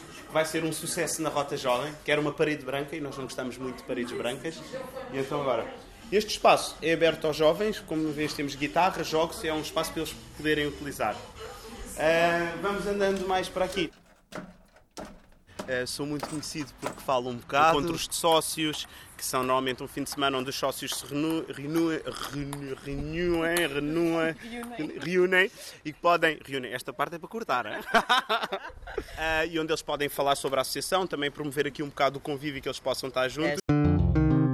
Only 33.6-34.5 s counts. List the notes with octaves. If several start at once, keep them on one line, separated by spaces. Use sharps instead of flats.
D3
F2
C2
D#3
C3